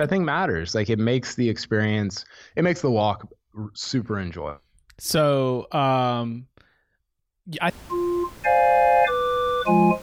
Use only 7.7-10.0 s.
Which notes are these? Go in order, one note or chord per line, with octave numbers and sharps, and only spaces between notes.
F4
C5 D5 F5 G#5
B4 D6
F3 G#3 F4 G#5